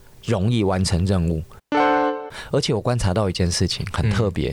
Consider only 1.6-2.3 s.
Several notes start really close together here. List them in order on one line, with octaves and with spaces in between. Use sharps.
D4 A4 F#5 C5